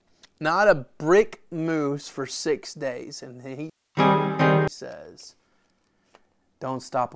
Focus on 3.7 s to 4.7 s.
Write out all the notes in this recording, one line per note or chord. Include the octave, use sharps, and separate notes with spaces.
D#3 G3 C4 D#4 G#4
D#3 G3 C4 D#4 G#4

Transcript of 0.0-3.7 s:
Not a brick moves for six days. And he